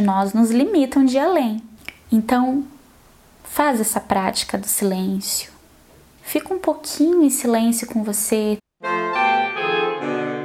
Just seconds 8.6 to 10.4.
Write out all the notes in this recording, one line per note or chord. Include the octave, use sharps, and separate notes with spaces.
F3 A3 C5
B2 A3 G4 G5 A5
D#3 F3 C4 G#4 A4
B2 D3